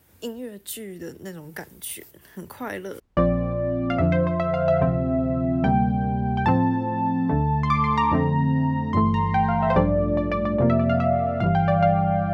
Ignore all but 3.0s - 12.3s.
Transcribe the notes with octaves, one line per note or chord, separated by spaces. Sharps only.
A#1 A#2 F3 C4 D5
F5
F2 D3 F3 E5
C5
C5
E5
F5
E5
D2 C3 F3 C4
D2 C3 G3 A#3 G5
G5
A2 F3 C4 A5
D2 D3 A3
C6
D6
C6
A#5
F2 D3 A3 C4
G1 G2 E3 A3 C6
A#5
G5
F5
E5
C5
A1 G2 F3 A3 D4 D5
D5
D5
D5
F2 C3 F3 A#3 D5
E5
D5
F5
E5
G1 G2 E3 G3 F5
G5
D5
F5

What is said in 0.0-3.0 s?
音乐剧的那种感觉，很快乐。